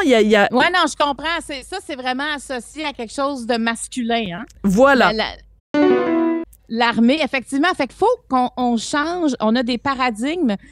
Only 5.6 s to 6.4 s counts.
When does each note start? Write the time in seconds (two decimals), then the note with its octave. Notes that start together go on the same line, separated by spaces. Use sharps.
5.74 D4
5.82 F#4
5.90 B3
5.98 F4
6.06 E4